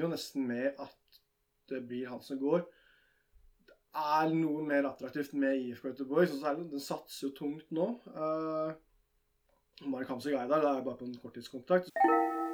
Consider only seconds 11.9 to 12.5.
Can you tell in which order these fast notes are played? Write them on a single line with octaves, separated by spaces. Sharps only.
E5 G5 E4 A#4 F5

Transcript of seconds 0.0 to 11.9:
jo nesten med at det blir han som går. Det er noe mer attraktivt med IFK Göteborg. Den satser jo tungt nå. Uh, Marek Hamsik er der. Det er bare på en korttidskontrakt.